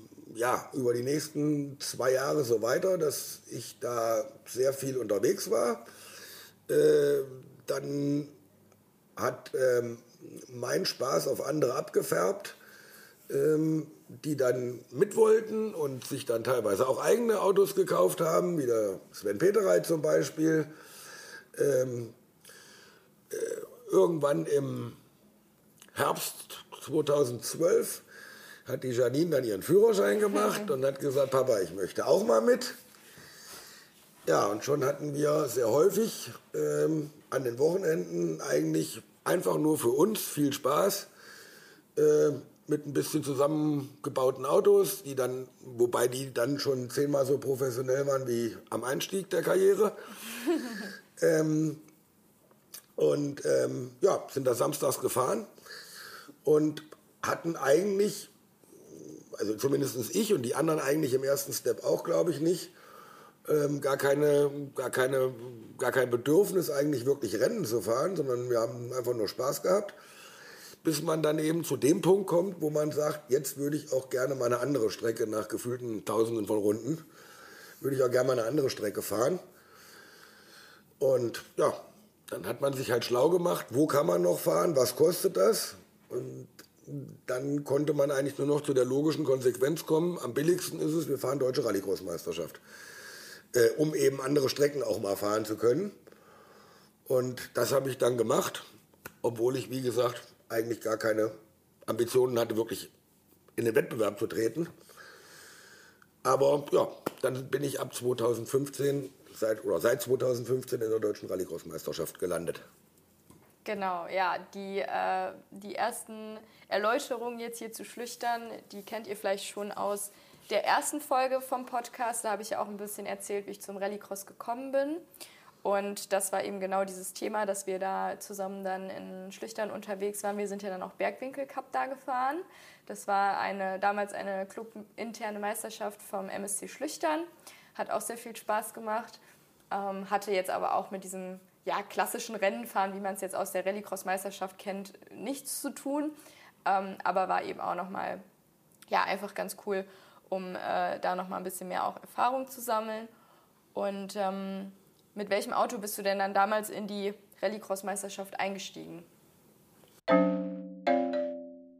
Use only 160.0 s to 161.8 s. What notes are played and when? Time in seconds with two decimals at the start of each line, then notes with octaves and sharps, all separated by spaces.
160.08 F#3 C#4 D4 C5 E5
160.87 C4 F4 C#5 D5 F5
161.13 D5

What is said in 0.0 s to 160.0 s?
ja, über die nächsten zwei Jahre so weiter, dass ich da sehr viel unterwegs war. Äh, dann hat ähm, mein Spaß auf andere abgefärbt, ähm, die dann mit wollten und sich dann teilweise auch eigene Autos gekauft haben, wie der Sven Peterey zum Beispiel. Ähm, äh, irgendwann im Herbst 2012 hat die Janine dann ihren Führerschein gemacht und hat gesagt, Papa, ich möchte auch mal mit. Ja, und schon hatten wir sehr häufig ähm, an den Wochenenden eigentlich einfach nur für uns viel Spaß äh, mit ein bisschen zusammengebauten Autos, die dann, wobei die dann schon zehnmal so professionell waren wie am Einstieg der Karriere. ähm, und ähm, ja, sind da samstags gefahren und hatten eigentlich, also zumindest ich und die anderen eigentlich im ersten Step auch, glaube ich, nicht, ähm, gar keine, gar keine, gar kein Bedürfnis eigentlich wirklich Rennen zu fahren, sondern wir haben einfach nur Spaß gehabt, bis man dann eben zu dem Punkt kommt, wo man sagt, jetzt würde ich auch gerne mal eine andere Strecke nach gefühlten Tausenden von Runden, würde ich auch gerne mal eine andere Strecke fahren. Und ja, dann hat man sich halt schlau gemacht, wo kann man noch fahren, was kostet das? Und dann konnte man eigentlich nur noch zu der logischen Konsequenz kommen. Am billigsten ist es, wir fahren deutsche Rallycross-Meisterschaft, äh, um eben andere Strecken auch mal fahren zu können. Und das habe ich dann gemacht, obwohl ich, wie gesagt, eigentlich gar keine Ambitionen hatte, wirklich in den Wettbewerb zu treten. Aber ja, dann bin ich ab 2015, seit, oder seit 2015 in der deutschen Rallycross-Meisterschaft gelandet. Genau, ja, die, äh, die ersten Erläuterungen jetzt hier zu Schlüchtern, die kennt ihr vielleicht schon aus der ersten Folge vom Podcast. Da habe ich ja auch ein bisschen erzählt, wie ich zum Rallycross gekommen bin. Und das war eben genau dieses Thema, dass wir da zusammen dann in Schlüchtern unterwegs waren. Wir sind ja dann auch Bergwinkel Cup da gefahren. Das war eine, damals eine clubinterne Meisterschaft vom MSC Schlüchtern. Hat auch sehr viel Spaß gemacht. Ähm, hatte jetzt aber auch mit diesem ja, klassischen Rennenfahren, wie man es jetzt aus der Rallycross-Meisterschaft kennt, nichts zu tun. Ähm, aber war eben auch nochmal, ja, einfach ganz cool, um äh, da nochmal ein bisschen mehr auch Erfahrung zu sammeln. Und ähm, mit welchem Auto bist du denn dann damals in die Rallycross-Meisterschaft eingestiegen?